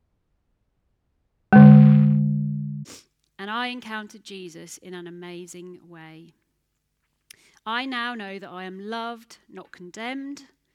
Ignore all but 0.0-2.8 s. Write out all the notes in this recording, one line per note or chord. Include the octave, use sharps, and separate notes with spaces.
D3 G#3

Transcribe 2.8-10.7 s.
And I encountered Jesus in an amazing way. I now know that I am loved, not condemned.